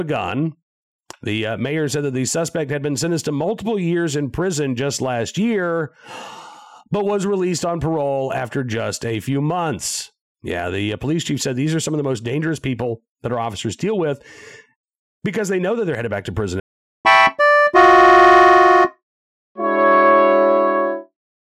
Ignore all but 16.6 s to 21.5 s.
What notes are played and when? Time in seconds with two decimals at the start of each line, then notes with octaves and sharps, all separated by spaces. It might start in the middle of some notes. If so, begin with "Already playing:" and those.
17.06 E5 G5 A5 B5 C#6
17.39 D5
17.75 F4 F#4 D#5
19.59 G#3 D4 E4 F#4 C#5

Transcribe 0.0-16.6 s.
a gun. The mayor said that the suspect had been sentenced to multiple years in prison just last year, but was released on parole after just a few months. Yeah, the uh, police chief said these are some of the most dangerous people that our officers deal with because they know that they're headed back to prison